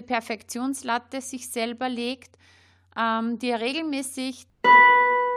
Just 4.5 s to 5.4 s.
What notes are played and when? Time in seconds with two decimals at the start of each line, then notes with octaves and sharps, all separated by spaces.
4.64 B4